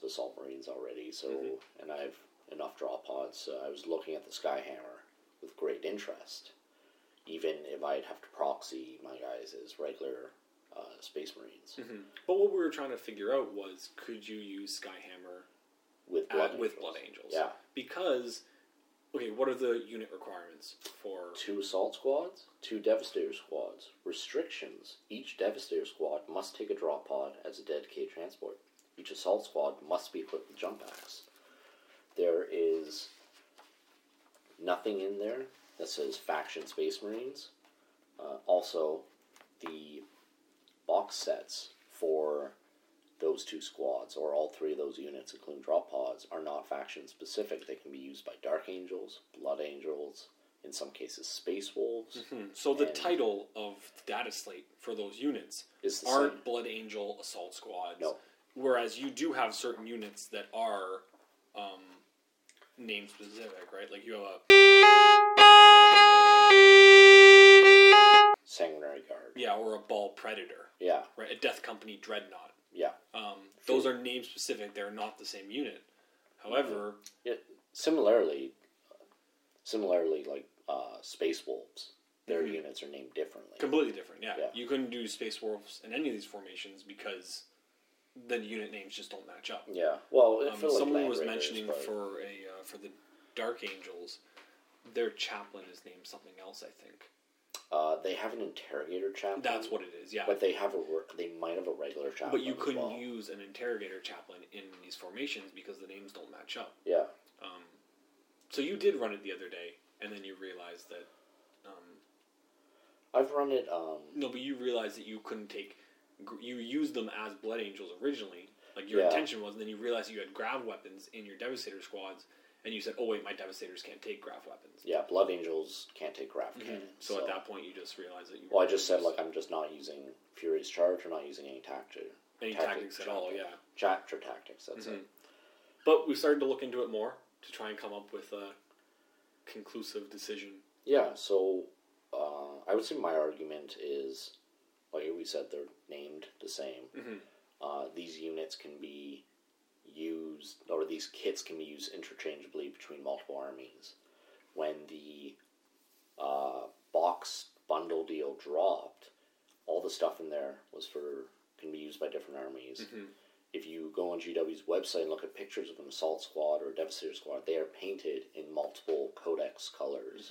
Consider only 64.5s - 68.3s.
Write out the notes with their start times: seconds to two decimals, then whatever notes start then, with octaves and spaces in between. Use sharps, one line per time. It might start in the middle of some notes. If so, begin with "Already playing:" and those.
Already playing: G4
64.82 G#4
65.38 G#4
65.94 G#4
66.50 G4
67.64 G4
67.92 G#4